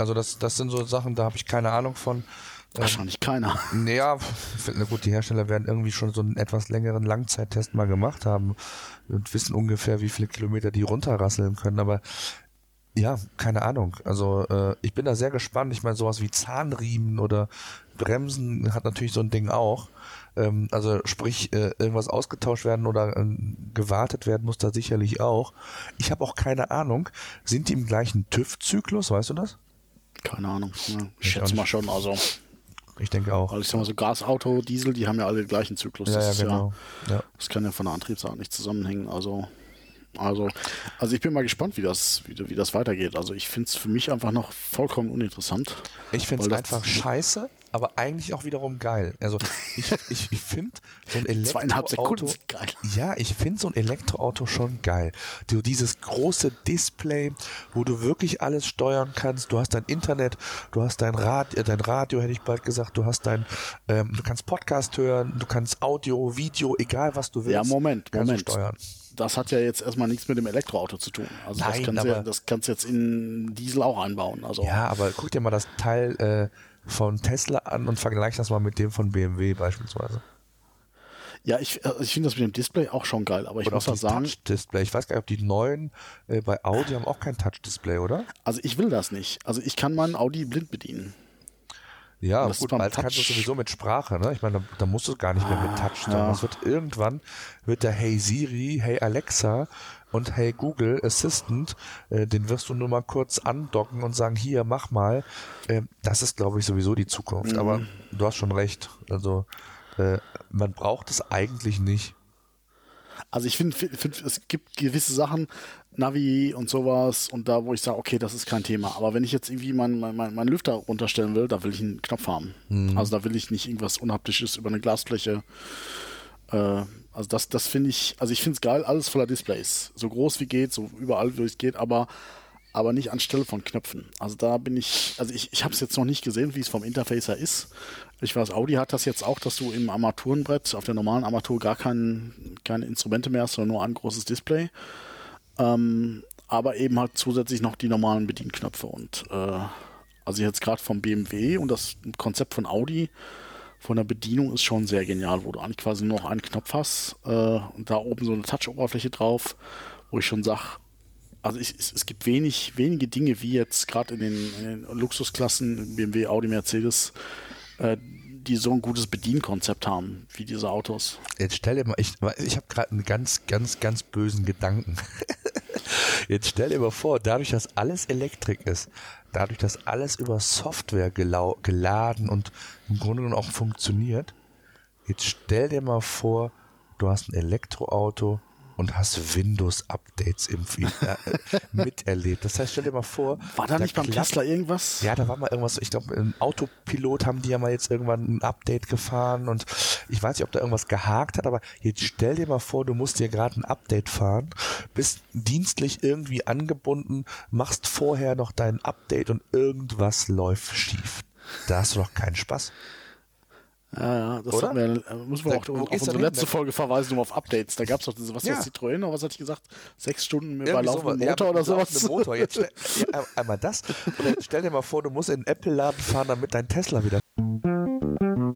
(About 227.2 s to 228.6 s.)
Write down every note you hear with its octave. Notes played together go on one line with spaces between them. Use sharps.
A2
F3
C4
D2
G3
B2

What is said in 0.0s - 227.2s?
Also das, das sind so Sachen, da habe ich keine Ahnung von. Ähm, Wahrscheinlich keiner. Ja, na gut, die Hersteller werden irgendwie schon so einen etwas längeren Langzeittest mal gemacht haben und wissen ungefähr, wie viele Kilometer die runterrasseln können, aber ja, keine Ahnung. Also äh, ich bin da sehr gespannt. Ich meine, sowas wie Zahnriemen oder Bremsen hat natürlich so ein Ding auch. Ähm, also sprich, äh, irgendwas ausgetauscht werden oder ähm, gewartet werden muss da sicherlich auch. Ich habe auch keine Ahnung. Sind die im gleichen TÜV-Zyklus, weißt du das? Keine Ahnung. Ja, ich Ich schätze mal schon. Also, Ich denke auch. weil ich sag mal so Gasauto, Diesel, die haben ja alle den gleichen Zyklus. Ja, das ja, genau. Ja. Das kann ja von der Antriebsart nicht zusammenhängen. Also, also, also ich bin mal gespannt, wie das, wie, wie das weitergeht. Also ich finde es für mich einfach noch vollkommen uninteressant. Ich finde es einfach scheiße, aber eigentlich auch wiederum geil. Also ich, ich, ich finde so ein Elektroauto. geil. Ja, ich finde so ein Elektroauto schon geil. Du dieses große Display, wo du wirklich alles steuern kannst. Du hast dein Internet, du hast dein Radio, äh, dein Radio hätte ich bald gesagt. Du hast dein, ähm, du kannst Podcast hören, du kannst Audio, Video, egal was du willst. Ja, Moment, Moment. steuern. Das hat ja jetzt erstmal nichts mit dem Elektroauto zu tun. Also Nein, das kannst du ja, das kannst jetzt in Diesel auch einbauen. Also Ja, aber guck dir mal das Teil äh, von Tesla an und vergleich das mal mit dem von BMW beispielsweise. ja ich, also ich finde das mit dem Display auch schon geil, aber ich Oder muss auch das sagen, Touch-Display. Ich weiß gar nicht, ob die neuen äh, bei Audi haben auch kein Touch-Display, oder? also ich will das nicht. Also ich kann meinen Audi blind bedienen. Ja, gut, bald kannst du Touch- sowieso mit Sprache, ne? Ich meine, da, da musst du gar nicht mehr mit Touch. sondern ja. Das wird irgendwann, wird der Hey Siri, Hey Alexa und Hey Google Assistant, äh, den wirst du nur mal kurz andocken und sagen, hier, mach mal. Ähm, das ist, glaube ich, sowieso die Zukunft. Mhm. Aber du hast schon recht. Also, äh, man braucht es eigentlich nicht. Also ich finde, find, es gibt gewisse Sachen, Navi und sowas, und da, wo ich sage, okay, das ist kein Thema. Aber wenn ich jetzt irgendwie meinen mein, mein, mein Lüfter runterstellen will, da will ich einen Knopf haben. Also da will ich nicht irgendwas Unhaptisches über eine Glasfläche. Äh, also das, das finde ich, also ich finde es geil, alles voller Displays. So groß wie geht, so überall, wie es geht, aber aber nicht anstelle von Knöpfen. Also da bin ich, also ich, ich habe es jetzt noch nicht gesehen, wie es vom Interface her ist. Ich weiß, Audi hat das jetzt auch, dass du im Armaturenbrett auf der normalen Armatur gar kein, keine Instrumente mehr hast, sondern nur ein großes Display. Ähm, aber eben halt zusätzlich noch die normalen Bedienknöpfe und äh, also jetzt gerade vom BMW und das Konzept von Audi von der Bedienung ist schon sehr genial, wo du eigentlich quasi nur noch einen Knopf hast äh, und da oben so eine Touch-Oberfläche drauf, wo ich schon sage, also ich, es, es, gibt wenig, wenige Dinge, wie jetzt gerade in, in, den Luxusklassen, BMW, Audi, Mercedes, äh, die so ein gutes Bedienkonzept haben, wie diese Autos. Jetzt stell dir mal, ich, ich habe gerade einen ganz, ganz, ganz bösen Gedanken. Jetzt stell dir mal vor, dadurch, dass alles Elektrik ist, dadurch, dass alles über Software geladen und im Grunde genommen auch funktioniert, jetzt stell dir mal vor, du hast ein Elektroauto, und hast Windows-Updates im äh, miterlebt. Das heißt, stell dir mal vor. War da, da nicht beim Tesla irgendwas? Ja, da war mal irgendwas. Ich glaube, im Autopilot haben die ja mal jetzt irgendwann ein Update gefahren und ich weiß nicht, ob da irgendwas gehakt hat, aber jetzt stell dir mal vor, du musst dir gerade ein Update fahren, bist dienstlich irgendwie angebunden, machst vorher noch dein Update und irgendwas läuft schief. Da hast du doch keinen Spaß. Ja, ja, das Oder? Wir, äh, müssen wir da, auch auf unsere letzte Folge verweisen, nur auf Updates. Da gab es doch diese, was ja. ist Citroën oder was hatte ich gesagt? Sechs Stunden über laufenden Motor ja, oder sowas. Motor. Jetzt stell, ja, einmal das. Und stell dir mal vor, du musst in den Apple-Laden fahren, damit dein Tesla wieder